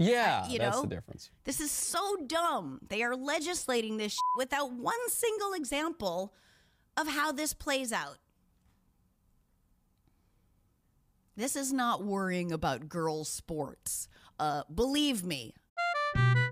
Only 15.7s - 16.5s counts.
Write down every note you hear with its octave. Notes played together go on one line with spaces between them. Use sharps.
F5
D5
B2 G#3 G4
B4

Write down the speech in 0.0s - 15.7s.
Yeah, you that's know, the difference. this is so dumb. They are legislating this without one single example of how this plays out. This is not worrying about girls' sports. Uh, believe me,